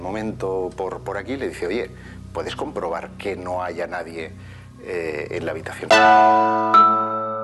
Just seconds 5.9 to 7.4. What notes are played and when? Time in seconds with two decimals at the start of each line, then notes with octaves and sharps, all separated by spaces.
5.91 A2 E5 F#5 A5 B5 F#6
6.74 E6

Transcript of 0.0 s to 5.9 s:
momento por, por aquí y le dice, oye, ¿puedes comprobar que no haya nadie eh, en la habitación